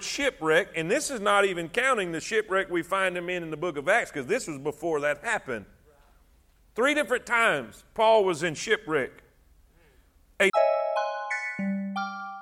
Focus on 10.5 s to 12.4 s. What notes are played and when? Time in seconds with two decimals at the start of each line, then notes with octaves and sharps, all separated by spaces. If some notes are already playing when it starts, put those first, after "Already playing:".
10.53 C#5 D#5 E5 G#5 E6
10.96 G#5 C6 F#6
11.30 F#6 A6 B6 C#7
11.59 G3
11.96 G5 D6 F6